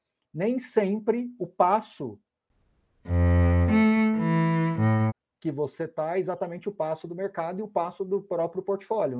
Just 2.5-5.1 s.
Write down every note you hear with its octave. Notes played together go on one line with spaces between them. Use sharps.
F2
A3
E3
A2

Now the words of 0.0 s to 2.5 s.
nem sempre o passo